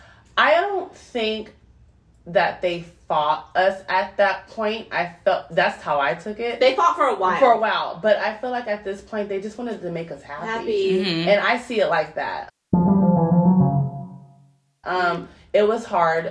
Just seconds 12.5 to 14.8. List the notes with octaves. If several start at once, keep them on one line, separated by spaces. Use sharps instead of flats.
F3
G3
F3
E3
F3
F#3
C#3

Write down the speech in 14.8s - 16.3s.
Um, it was hard.